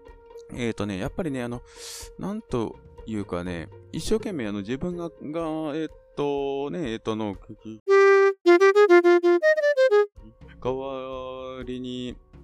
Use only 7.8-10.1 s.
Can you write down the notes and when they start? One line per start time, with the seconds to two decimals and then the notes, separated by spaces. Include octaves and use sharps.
7.88 G4
8.46 F4
8.60 G4
8.75 G#4
8.89 F4
9.03 F4
9.23 F4
9.42 D#5
9.56 D#5
9.61 D5
9.76 C5
9.90 G#4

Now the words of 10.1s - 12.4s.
代わりに、